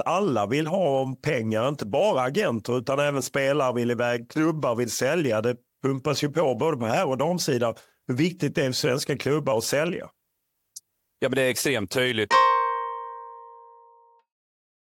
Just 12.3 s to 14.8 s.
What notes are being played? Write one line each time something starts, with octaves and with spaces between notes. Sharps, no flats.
A#4 C5 C#6